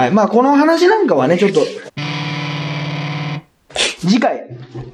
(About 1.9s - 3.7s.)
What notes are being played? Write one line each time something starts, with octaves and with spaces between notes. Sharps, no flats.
D3 E3